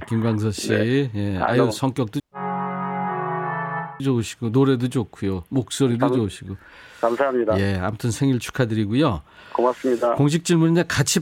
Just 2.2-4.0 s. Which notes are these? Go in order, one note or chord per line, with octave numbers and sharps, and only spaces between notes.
C#3 F#3 G#4
C#3 E3 F#4
A4